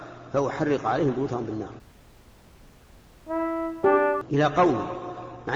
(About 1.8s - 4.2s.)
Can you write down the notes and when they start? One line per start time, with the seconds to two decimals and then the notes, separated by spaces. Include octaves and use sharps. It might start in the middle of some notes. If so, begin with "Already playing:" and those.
3.28 E4
3.84 D4 G4